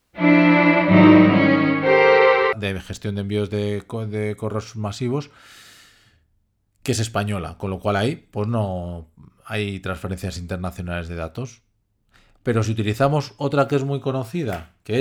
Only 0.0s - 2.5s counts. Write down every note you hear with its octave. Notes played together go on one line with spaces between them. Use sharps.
F3 D4 E4
G#2 D#3 F#3 G3 D#4 E4
D#3 C#4
G4 A4 A#4 C5